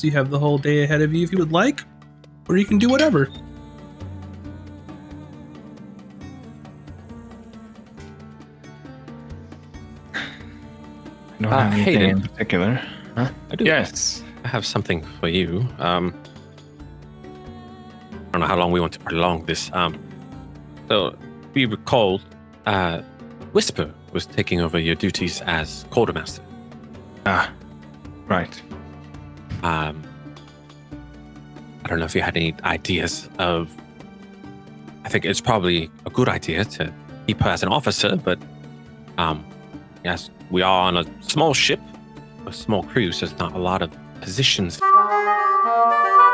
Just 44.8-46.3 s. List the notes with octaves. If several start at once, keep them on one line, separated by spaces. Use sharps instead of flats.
G4
G#3
G#4
D#5
G4
A#3
D5
G4
B4